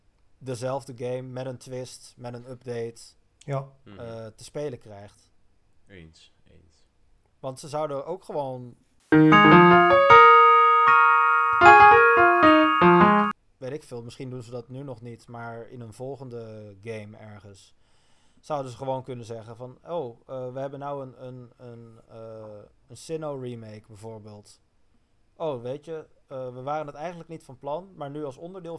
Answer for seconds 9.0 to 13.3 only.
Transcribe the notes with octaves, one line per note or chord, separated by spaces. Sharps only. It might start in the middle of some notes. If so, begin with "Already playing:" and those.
D#3
G#3 D#6 G#6 C#7 F7
D#3
F3
F4
C#5
A#4 A#5 D#6 C#7 F7
C#6 F6 A#6 D#7
F4
G#4 C#6 F6 G#6 D#7
G#4
A#4
F4
D#4 D#6 C#7 F7
F3
G#3